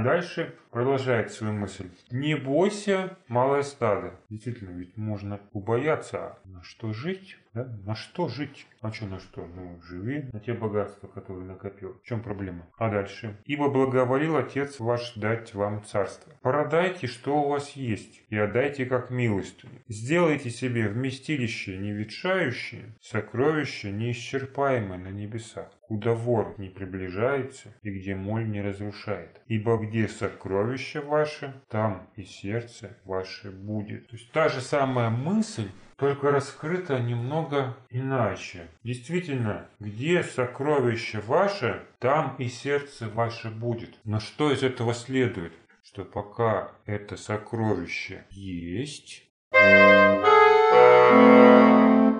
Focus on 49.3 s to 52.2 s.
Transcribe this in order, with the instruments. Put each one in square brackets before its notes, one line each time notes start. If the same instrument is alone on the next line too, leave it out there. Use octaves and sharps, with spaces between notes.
[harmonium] G2 D#5 [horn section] C5
[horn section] G#4 [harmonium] A4 F#5
[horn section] B2 F#3
[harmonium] A3 C4